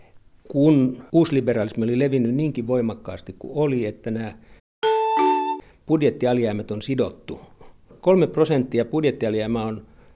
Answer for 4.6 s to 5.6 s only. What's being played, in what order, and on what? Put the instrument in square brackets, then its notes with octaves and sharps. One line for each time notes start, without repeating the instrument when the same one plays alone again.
[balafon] A4 [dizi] A5
[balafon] D4 F#4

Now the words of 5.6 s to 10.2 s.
budjettialijäämät on sidottu kolme prosenttia budjettialijäämä on